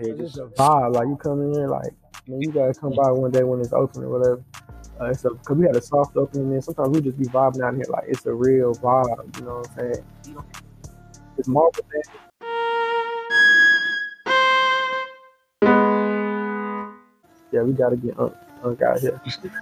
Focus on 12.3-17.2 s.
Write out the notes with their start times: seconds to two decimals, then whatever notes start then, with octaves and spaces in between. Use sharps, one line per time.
12.44 A#4
13.32 G#6
14.27 C5
15.62 G#3 B3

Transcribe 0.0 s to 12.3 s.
here. It's Just a vibe. Like you come in here, like man, you gotta come by one day when it's open or whatever. Uh, it's a because we had a soft opening and Sometimes we just be vibing out here like it's a real vibe. You know what I'm saying? It's Marvel Day.